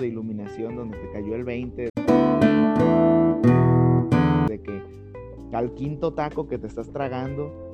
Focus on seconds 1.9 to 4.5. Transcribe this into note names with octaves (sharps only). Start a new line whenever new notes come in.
D4
D2 D3 B3 E4
A3 D4
E2 E3
E2 B2
E2 D3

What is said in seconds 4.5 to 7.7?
de que al quinto taco que te estás tragando,